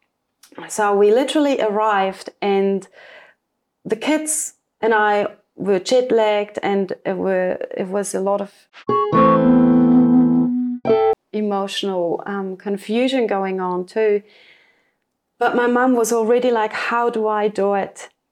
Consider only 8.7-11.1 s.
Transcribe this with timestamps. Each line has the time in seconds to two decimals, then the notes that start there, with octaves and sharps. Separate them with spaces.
8.89 G#4 C#6
9.12 E3 A3 C4 C#6
9.43 B3
10.85 A4 E5 G5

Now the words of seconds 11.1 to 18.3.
emotional um, confusion going on too. But my mum was already like, "How do I do it?